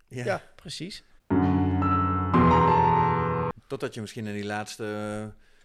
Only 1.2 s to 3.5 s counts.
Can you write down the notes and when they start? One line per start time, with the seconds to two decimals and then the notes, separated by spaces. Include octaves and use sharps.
1.31 F#2 D3
1.82 E6
2.34 E2 B2 C6
2.51 A#5
2.68 A5